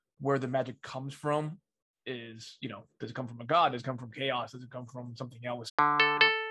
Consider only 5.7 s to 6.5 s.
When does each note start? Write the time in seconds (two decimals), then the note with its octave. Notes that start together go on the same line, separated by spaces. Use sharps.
5.79 D3
6.00 A4
6.21 A4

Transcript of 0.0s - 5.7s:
where the magic comes from is, you know, does it come from a god? Does it come from chaos? Does it come from something else?